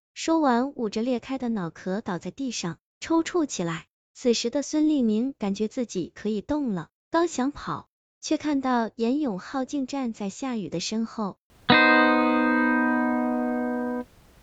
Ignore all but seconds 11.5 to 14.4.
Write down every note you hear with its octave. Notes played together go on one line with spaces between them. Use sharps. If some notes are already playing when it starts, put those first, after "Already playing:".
B3 D#4 C5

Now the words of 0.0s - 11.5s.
说完，捂着裂开的脑壳倒在地上，抽搐起来。此时的孙立明感觉自己可以动了，刚想跑，却看到严永浩竟站在夏雨的身后。